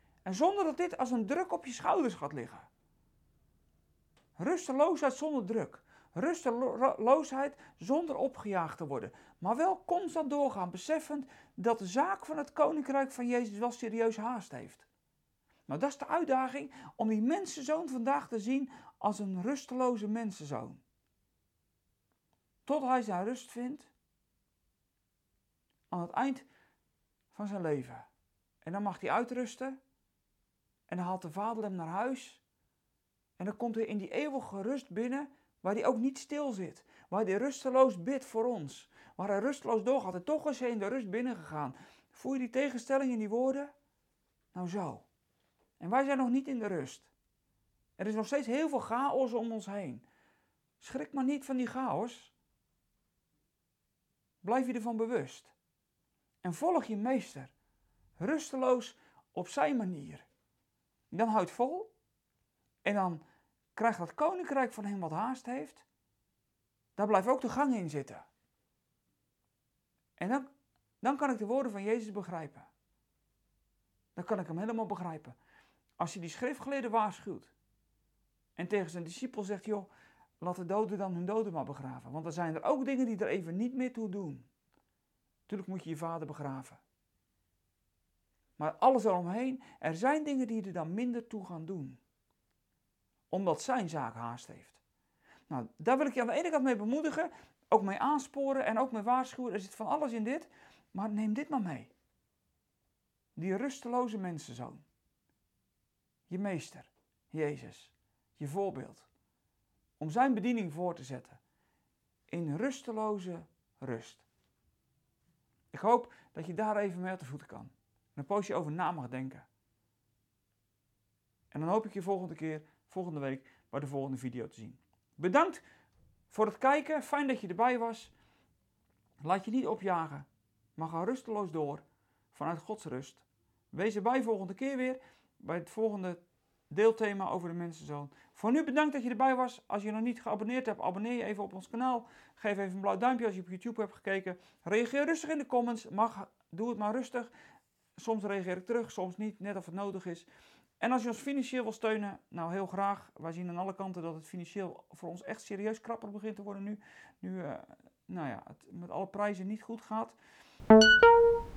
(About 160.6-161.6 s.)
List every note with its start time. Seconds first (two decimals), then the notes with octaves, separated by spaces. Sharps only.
160.70 A3
160.81 F#6
161.03 A#4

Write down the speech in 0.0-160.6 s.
En zonder dat dit als een druk op je schouders gaat liggen. Rusteloosheid zonder druk. Rusteloosheid zonder opgejaagd te worden. Maar wel constant doorgaan, beseffend dat de zaak van het koninkrijk van Jezus wel serieus haast heeft. Maar dat is de uitdaging om die mensenzoon vandaag te zien als een rusteloze mensenzoon. Tot hij zijn rust vindt aan het eind van zijn leven. En dan mag hij uitrusten. En dan haalt de vader hem naar huis. En dan komt hij in die eeuwige rust binnen, waar hij ook niet stil zit. Waar hij rusteloos bidt voor ons. Waar hij rusteloos doorgaat. En toch is hij in de rust binnengegaan. Voel je die tegenstelling in die woorden? Nou zo. En wij zijn nog niet in de rust. Er is nog steeds heel veel chaos om ons heen. Schrik maar niet van die chaos. Blijf je ervan bewust. En volg je meester rusteloos op zijn manier. Dan houdt vol en dan krijgt dat koninkrijk van hem wat haast heeft. Daar blijft ook de gang in zitten. En dan, dan kan ik de woorden van Jezus begrijpen. Dan kan ik hem helemaal begrijpen. Als je die schriftgeleerde waarschuwt en tegen zijn discipel zegt, joh, laat de doden dan hun doden maar begraven. Want er zijn er ook dingen die er even niet meer toe doen. Natuurlijk moet je je vader begraven. Maar alles eromheen, er zijn dingen die er dan minder toe gaan doen. Omdat zijn zaak haast heeft. Nou, daar wil ik je aan de ene kant mee bemoedigen, ook mee aansporen en ook mee waarschuwen. Er zit van alles in dit, maar neem dit maar mee. die rusteloze mensenzoon. Je meester, Jezus, je voorbeeld. Om zijn bediening voor te zetten. In rusteloze rust. Ik hoop dat je daar even mee uit de voeten kan. En een poosje over na mag denken. En dan hoop ik je volgende keer, volgende week, bij de volgende video te zien. Bedankt voor het kijken. Fijn dat je erbij was. Laat je niet opjagen, maar ga rusteloos door vanuit Gods rust. Wees erbij volgende keer weer bij het volgende deelthema over de mensenzoon. Voor nu bedankt dat je erbij was. Als je nog niet geabonneerd hebt, abonneer je even op ons kanaal. Geef even een blauw duimpje als je op YouTube hebt gekeken. Reageer rustig in de comments. Mag, doe het maar rustig. Soms reageer ik terug, soms niet, net of het nodig is. En als je ons financieel wil steunen, nou heel graag. Wij zien aan alle kanten dat het financieel voor ons echt serieus krapper begint te worden nu. Nu uh, nou ja, het met alle prijzen niet goed gaat.